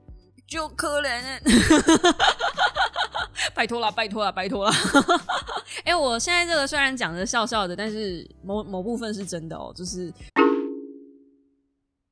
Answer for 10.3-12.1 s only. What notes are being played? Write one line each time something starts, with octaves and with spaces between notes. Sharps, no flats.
C#4 D4 E4 F4 G#4 A#4